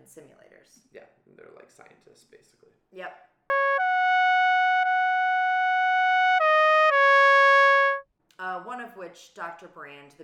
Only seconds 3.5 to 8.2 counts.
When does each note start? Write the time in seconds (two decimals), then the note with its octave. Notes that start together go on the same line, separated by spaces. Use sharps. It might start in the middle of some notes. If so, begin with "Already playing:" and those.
Already playing: C#5
3.79 F#5
4.84 F#5
6.40 D#5
6.91 C#5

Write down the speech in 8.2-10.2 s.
uh, one of which dr brand the